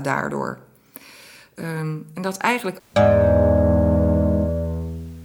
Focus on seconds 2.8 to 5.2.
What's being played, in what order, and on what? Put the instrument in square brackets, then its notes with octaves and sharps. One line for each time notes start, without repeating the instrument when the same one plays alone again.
[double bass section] E2 [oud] G#2 [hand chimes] D5